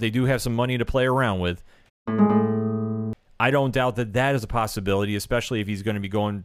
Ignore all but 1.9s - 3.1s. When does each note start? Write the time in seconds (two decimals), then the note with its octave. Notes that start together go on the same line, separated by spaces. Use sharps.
2.07 A2
2.18 G#3
2.29 A2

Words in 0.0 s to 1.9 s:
They do have some money to play around with.